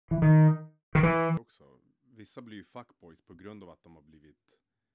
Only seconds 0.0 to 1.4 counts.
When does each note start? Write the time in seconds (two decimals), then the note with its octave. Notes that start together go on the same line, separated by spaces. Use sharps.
0.11 E3
0.22 D#3
0.95 D#3
1.03 E3